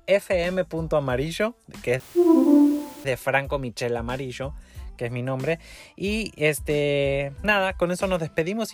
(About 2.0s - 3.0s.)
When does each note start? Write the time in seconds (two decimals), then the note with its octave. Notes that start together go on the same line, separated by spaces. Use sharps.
2.16 F4
2.25 E4
2.35 C4
2.44 D4